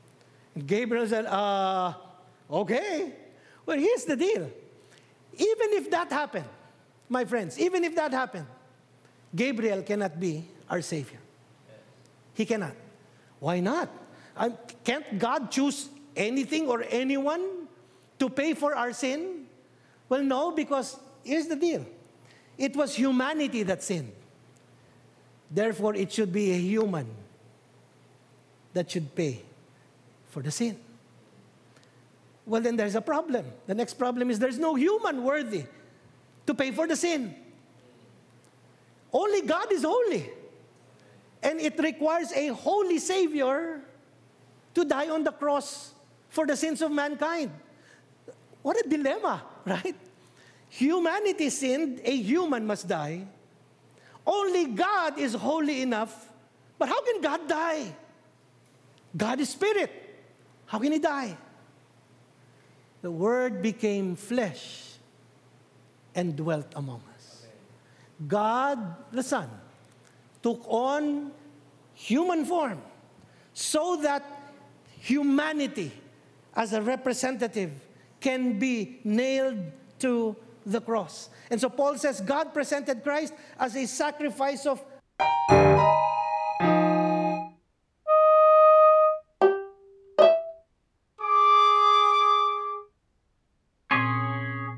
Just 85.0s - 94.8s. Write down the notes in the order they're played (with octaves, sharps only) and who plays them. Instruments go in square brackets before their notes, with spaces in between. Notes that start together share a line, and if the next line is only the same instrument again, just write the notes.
[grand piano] G5 A#5
[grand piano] F1 G2 D3 [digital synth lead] G#5
[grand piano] D#5 A#5 B5
F3 D#4
[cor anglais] D#5
[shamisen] G4
D#5 E5
[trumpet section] G#4 D6
[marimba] A#2 C4 [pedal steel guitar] C#4 G#4 C#5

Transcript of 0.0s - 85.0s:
Gabriel said, uh, Okay. Well, here's the deal. Even if that happened, my friends, even if that happened, Gabriel cannot be our Savior. He cannot. Why not? Can't God choose anything or anyone to pay for our sin? Well, no, because here's the deal it was humanity that sinned. Therefore, it should be a human that should pay for the sin. Well, then there's a problem. The next problem is there's no human worthy to pay for the sin. Only God is holy. And it requires a holy Savior to die on the cross for the sins of mankind. What a dilemma, right? Humanity sinned, a human must die. Only God is holy enough. But how can God die? God is spirit. How can he die? The Word became flesh and dwelt among us. God, the Son, took on human form so that humanity as a representative can be nailed to the cross. And so Paul says God presented Christ as a sacrifice of